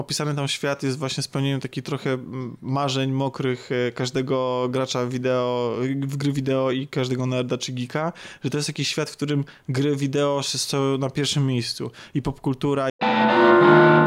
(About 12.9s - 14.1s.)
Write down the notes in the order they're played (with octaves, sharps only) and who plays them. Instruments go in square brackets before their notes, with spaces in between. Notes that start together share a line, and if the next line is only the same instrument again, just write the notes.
[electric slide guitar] A3 G5 A5 [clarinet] B4
[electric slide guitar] A2 D5 A#5 [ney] F4
[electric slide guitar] D#3 G#3 A#3 [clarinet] D4